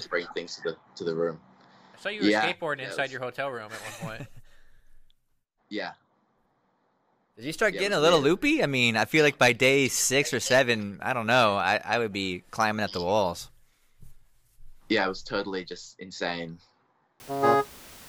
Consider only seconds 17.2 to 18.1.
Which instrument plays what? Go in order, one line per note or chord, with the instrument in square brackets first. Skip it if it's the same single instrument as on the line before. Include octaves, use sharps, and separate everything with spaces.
[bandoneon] C#3
A#2 G#4